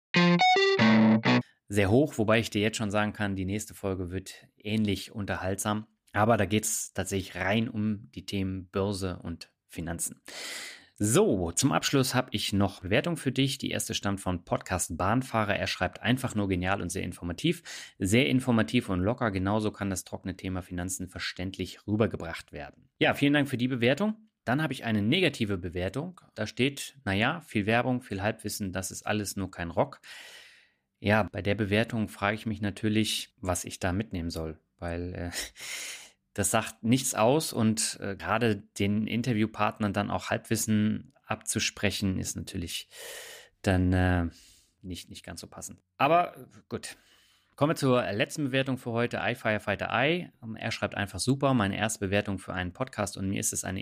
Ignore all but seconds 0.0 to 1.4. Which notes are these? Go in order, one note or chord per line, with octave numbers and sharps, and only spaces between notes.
F3
F#5
G4
A#2 A3
B1 B2